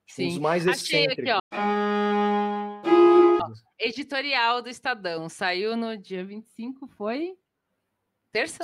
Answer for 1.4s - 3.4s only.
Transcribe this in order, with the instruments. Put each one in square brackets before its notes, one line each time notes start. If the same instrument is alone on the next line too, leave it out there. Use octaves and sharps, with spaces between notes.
[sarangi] G#3
[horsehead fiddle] E4 F4 [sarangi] G#4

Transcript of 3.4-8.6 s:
excêntricos. Editorial do Estadão, saiu no dia 25, foi? Terça?